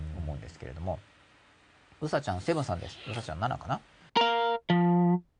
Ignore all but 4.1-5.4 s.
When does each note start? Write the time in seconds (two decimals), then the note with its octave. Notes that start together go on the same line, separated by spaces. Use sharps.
4.17 A#4 F5
4.70 F3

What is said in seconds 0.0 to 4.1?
思うんですけれども、うさちゃんセブンさんです。うさちゃん7かな？